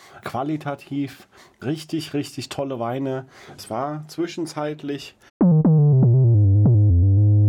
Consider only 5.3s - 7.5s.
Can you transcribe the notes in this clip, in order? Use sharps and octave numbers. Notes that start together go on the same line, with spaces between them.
F3
D#3
D#3
D3
C3
A#2
C3
A#2
G#2
G2
G#2
A#2
G#2
F2
G2
G#2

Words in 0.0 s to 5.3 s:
qualitativ richtig, richtig tolle Weine. Es war zwischenzeitlich